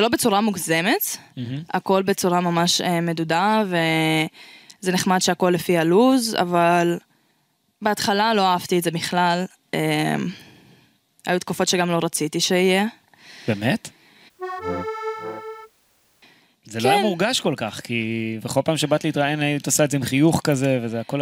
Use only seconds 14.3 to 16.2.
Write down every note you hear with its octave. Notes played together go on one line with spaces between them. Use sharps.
F#4
F#2 F3 A4
A2 F3